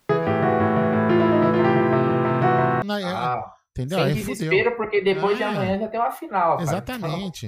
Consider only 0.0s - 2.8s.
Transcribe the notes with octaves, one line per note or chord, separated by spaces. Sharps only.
E3 G#4
A2 G4
E3 F#4
A2
E3
A2
E3 F4
E4
A2
D#4
E3 E4
F4
C3
G4
E3
C3
E3
C3
E3 F#4
C3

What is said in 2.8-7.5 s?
Ah, entendeu? Sem Aí desespero, fudeu. porque depois de é. amanhã já tem uma final. Exatamente.